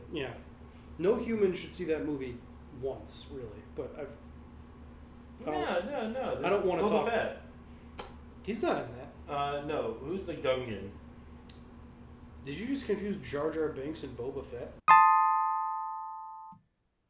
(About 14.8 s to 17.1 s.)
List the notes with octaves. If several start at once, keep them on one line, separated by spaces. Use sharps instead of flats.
A5 C6 D#6